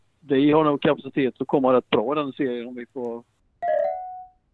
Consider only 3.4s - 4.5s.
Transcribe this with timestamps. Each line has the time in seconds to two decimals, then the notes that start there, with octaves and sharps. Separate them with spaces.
3.62 F5
3.68 D#5
3.73 D5
3.79 E5
3.84 F#5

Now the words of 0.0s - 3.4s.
vi har nog kapacitet att komma rätt bra i den serien om vi får...